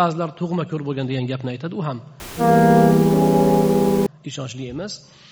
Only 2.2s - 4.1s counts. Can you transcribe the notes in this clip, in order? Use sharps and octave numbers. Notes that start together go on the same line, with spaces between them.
E2 E3 G3 A#3
C#4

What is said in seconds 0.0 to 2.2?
Ba'zilar tug'ma ko'r bo'lgan degan gapni aytadi u ham